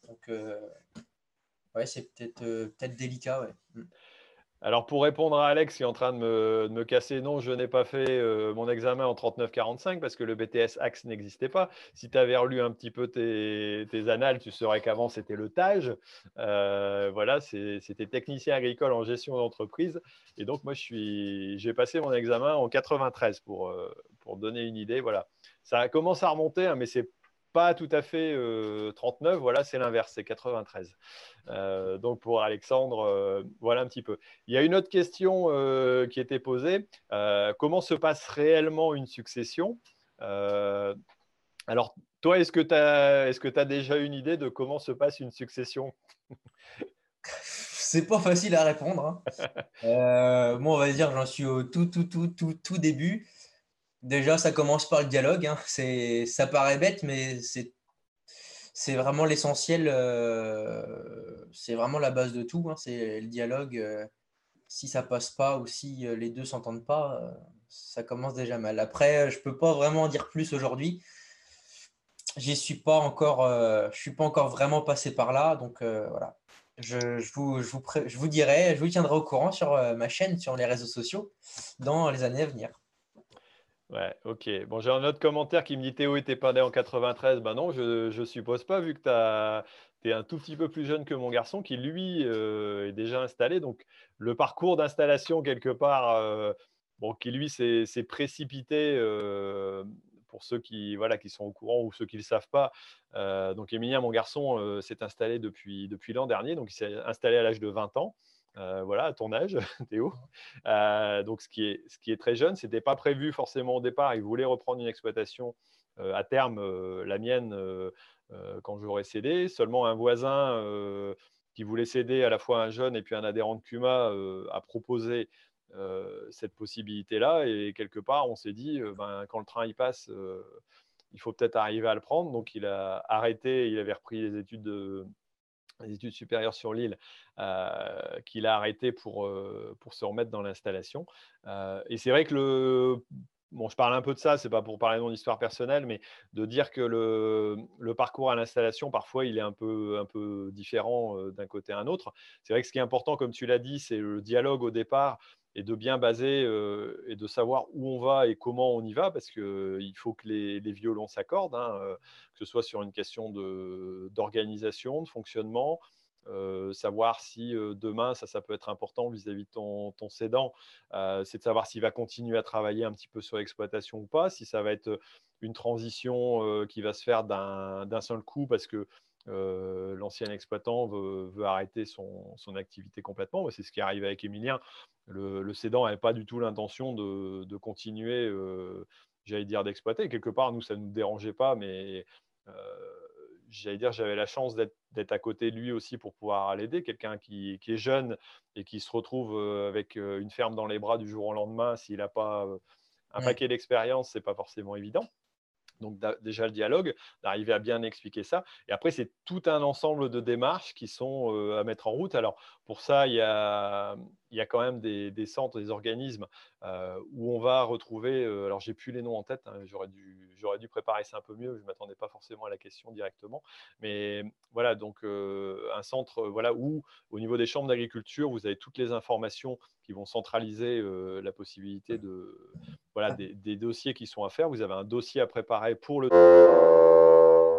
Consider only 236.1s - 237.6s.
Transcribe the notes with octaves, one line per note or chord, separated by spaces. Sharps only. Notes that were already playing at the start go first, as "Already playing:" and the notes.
Already playing: F2
E2